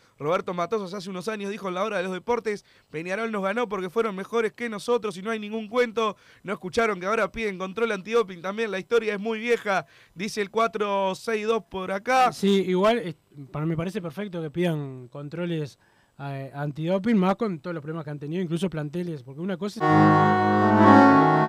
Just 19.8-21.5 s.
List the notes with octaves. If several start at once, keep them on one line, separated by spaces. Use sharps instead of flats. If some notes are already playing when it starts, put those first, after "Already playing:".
Already playing: D#3 F#4
G#2
G#2
G#2
A3
E4
C#4 F#4
D#3
A3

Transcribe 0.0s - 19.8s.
Roberto Matosas hace unos años dijo en la hora de los deportes, Peñarol nos ganó porque fueron mejores que nosotros y no hay ningún cuento. No escucharon que ahora piden control antidoping también, la historia es muy vieja, dice el 462 por acá. Sí, igual me parece perfecto que pidan controles eh, antidoping, más con todos los problemas que han tenido, incluso planteles, porque una cosa